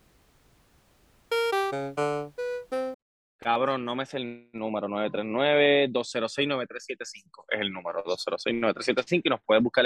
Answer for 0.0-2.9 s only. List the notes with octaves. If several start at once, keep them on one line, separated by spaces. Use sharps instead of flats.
A#4
G4
C#3
D3
B4
C4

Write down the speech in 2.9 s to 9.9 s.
Cabrón, no me sé el número, 939-206-9375 es el número, 206-9375 y nos puedes buscar